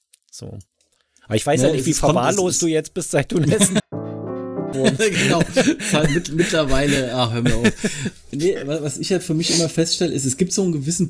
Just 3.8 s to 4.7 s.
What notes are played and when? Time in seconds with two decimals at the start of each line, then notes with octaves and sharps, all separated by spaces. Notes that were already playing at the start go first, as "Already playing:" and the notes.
3.92 A2 E3 A3 D4
4.24 F#3 C4 F#4
4.56 E3 G3 D4